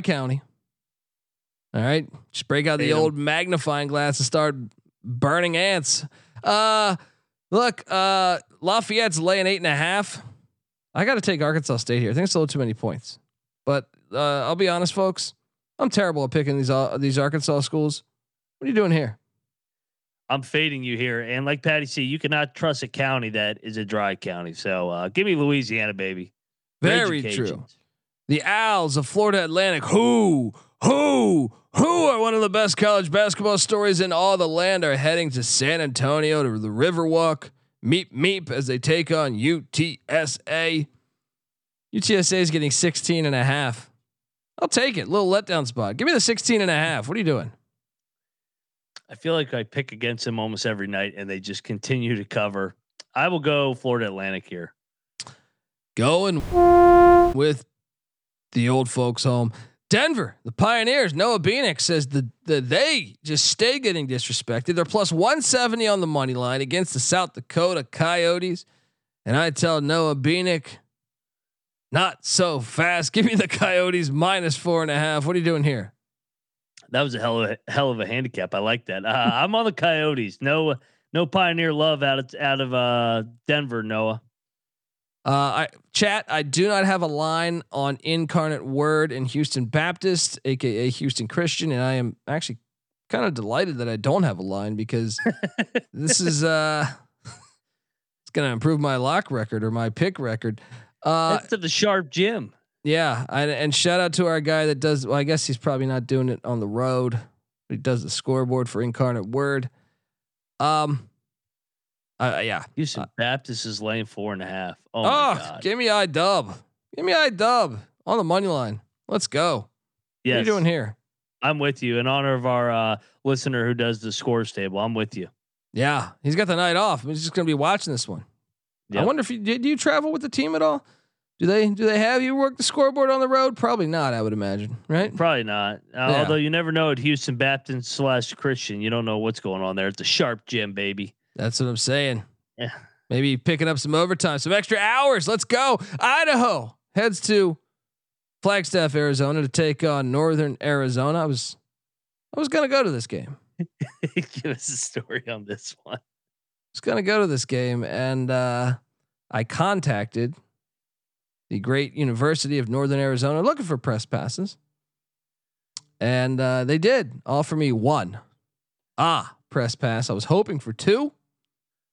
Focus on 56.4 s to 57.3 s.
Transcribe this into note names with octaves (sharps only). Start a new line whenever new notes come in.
F4